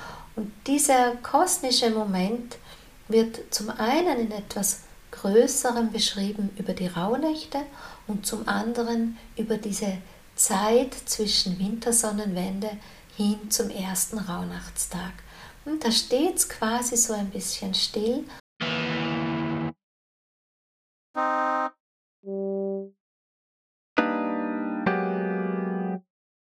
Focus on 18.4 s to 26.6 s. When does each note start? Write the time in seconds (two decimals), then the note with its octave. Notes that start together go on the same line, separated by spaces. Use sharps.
18.61 D#2 E3
21.16 C4 D#4
22.26 G3
23.98 G3 A#3 D4 D#4 B4
24.87 F#3 G#3 A#3 B3 G4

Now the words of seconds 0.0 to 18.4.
Und dieser kosmische Moment wird zum einen in etwas Größerem beschrieben über die Rauhnächte und zum anderen über diese Zeit zwischen Wintersonnenwende hin zum ersten Rauhnachtstag. Und da steht es quasi so ein bisschen still